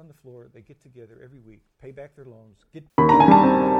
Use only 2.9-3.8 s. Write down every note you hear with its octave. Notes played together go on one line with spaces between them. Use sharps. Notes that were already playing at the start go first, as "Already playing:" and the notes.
D#2 B5
A#5
D3
G#5
G3 A5
C4